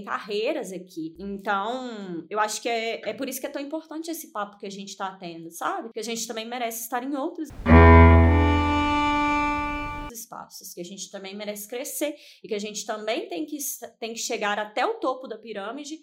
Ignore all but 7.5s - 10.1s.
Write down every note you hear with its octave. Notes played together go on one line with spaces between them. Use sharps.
E2
D4